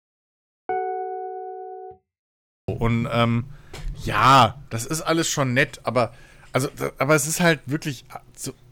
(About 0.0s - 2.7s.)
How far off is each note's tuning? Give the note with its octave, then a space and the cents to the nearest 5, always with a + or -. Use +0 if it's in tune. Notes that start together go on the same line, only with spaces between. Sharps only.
F#4 +45 A4 +0 F#5 +0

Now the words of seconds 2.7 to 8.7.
Und ähm, ja, das ist alles schon nett, aber, also, aber es ist halt wirklich, äh, so,